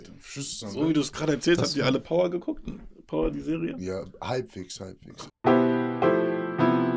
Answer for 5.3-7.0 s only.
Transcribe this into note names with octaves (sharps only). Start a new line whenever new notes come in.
B2 B3 E4 G4 C5
F3 A3 E4 G4 C5
C3 F3 B3 E4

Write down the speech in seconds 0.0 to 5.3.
du, So wie du es gerade erzählst, Das habt ihr alle Power geguckt? Power, die Serie? Ja, halbwegs, halbwegs.